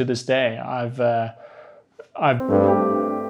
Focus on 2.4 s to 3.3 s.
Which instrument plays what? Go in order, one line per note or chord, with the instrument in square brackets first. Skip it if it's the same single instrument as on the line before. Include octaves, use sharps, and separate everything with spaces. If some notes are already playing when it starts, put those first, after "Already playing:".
Already playing: [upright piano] C4
[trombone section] G2 [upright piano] A3
[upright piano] G4